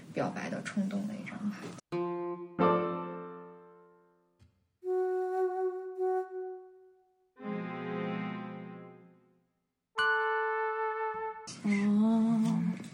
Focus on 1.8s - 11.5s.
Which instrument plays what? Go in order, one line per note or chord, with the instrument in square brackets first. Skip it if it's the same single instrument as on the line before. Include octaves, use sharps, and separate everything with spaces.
[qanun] F3
[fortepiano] F3 C4 A4 C5 D5
[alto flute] F#4
F#4
[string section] B2 F3 G#3 C4
[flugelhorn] A4 [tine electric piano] C6 D6 F#6